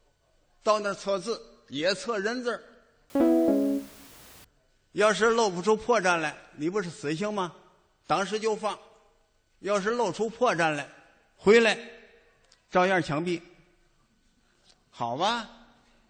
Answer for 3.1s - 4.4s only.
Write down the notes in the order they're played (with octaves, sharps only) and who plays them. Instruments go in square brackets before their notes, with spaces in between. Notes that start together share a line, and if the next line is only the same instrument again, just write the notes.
[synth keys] C#4
B3 E4
G#3 C#4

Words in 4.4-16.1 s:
要是露不出破绽来，你不是死刑吗？当时就放；要是露出破绽来，回来照样枪毙。好吧，